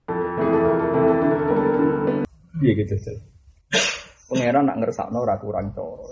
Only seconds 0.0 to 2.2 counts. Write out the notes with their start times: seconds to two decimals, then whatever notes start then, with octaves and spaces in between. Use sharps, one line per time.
0.08 F2 A4
0.37 C3 E3 A3 G#4
0.53 A4
0.65 F2 A#4
0.79 A4
0.94 C3 E3 A3 A4
1.08 A4
1.22 D3 A4
1.31 A#4
1.39 A4
1.48 G3 B3 A#4
1.56 A4
1.65 A#4
1.74 A4
1.79 D3 A#4
1.91 A4
2.07 B3